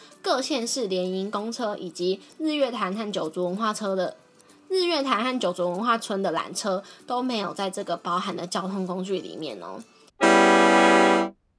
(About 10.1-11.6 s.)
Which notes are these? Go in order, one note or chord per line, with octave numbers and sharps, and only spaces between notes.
G3 B3 C#4 E4 G4 G#4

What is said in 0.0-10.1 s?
各县市联营公车，以及日月潭和九族文化车的日月潭和九族文化村的缆车都没有在这个包含的交通工具里面哦。